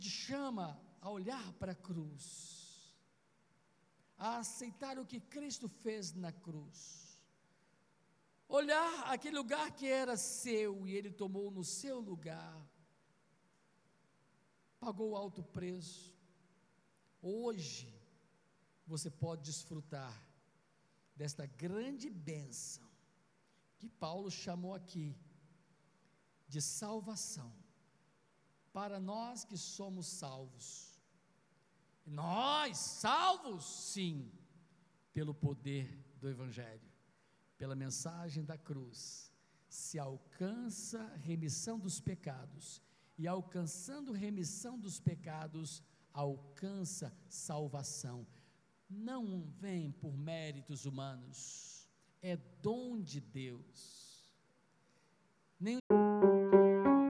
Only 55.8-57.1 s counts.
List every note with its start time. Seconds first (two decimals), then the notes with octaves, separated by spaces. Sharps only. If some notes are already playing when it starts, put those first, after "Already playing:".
55.90 G#3
56.22 G3
56.52 G3
56.85 C#4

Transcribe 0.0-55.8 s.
te chama a olhar para a cruz, a aceitar o que Cristo fez na cruz, olhar aquele lugar que era seu e Ele tomou no seu lugar, pagou o alto preço. Hoje, você pode desfrutar desta grande bênção que Paulo chamou aqui de salvação para nós que somos salvos. Nós, salvos, sim, pelo poder do Evangelho, pela mensagem da cruz, se alcança remissão dos pecados, e alcançando remissão dos pecados, alcança salvação não vem por méritos humanos, é dom de Deus. Nenhum